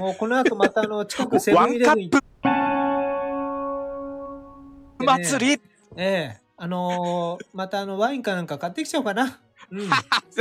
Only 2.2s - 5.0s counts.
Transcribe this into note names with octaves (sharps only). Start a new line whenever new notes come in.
C#4 F#5 G#5 A5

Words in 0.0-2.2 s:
もうこの後またあの、近くセブワンカンイレブン行って、ね。